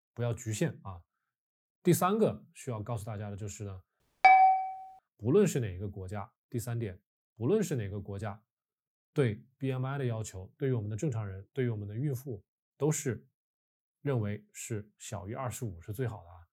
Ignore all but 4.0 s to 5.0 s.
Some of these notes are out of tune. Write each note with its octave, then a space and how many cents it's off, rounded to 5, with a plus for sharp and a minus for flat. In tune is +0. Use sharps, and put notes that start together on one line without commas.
F#5 +45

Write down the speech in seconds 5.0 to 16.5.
不论是哪一个国家，第三点，不论是哪个国家，对 BMI 的要求，对于我们的正常人，对于我们的孕妇，都是认为是小于二十五是最好的啊。